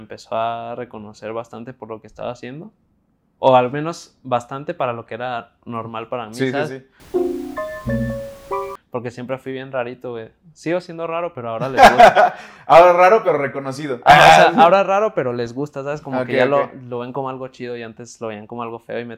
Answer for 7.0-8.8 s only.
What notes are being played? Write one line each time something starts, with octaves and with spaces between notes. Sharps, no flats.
C4 D4 F4 F#4
D#5 C6 A6
B1 B2 A3 A#3 C#5 A6
C#5
G4 C#5 B5 C#6 D6